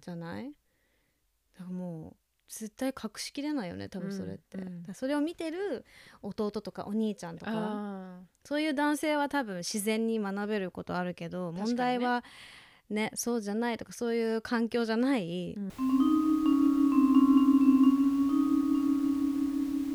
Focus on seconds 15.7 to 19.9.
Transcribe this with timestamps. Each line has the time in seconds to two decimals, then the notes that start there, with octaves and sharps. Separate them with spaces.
15.78 C4
15.89 C#4
16.00 D#4
16.46 C#4
16.92 C4
17.15 C#4
17.37 C#4
17.61 C4
17.84 C#4
18.29 D#4
18.75 C#4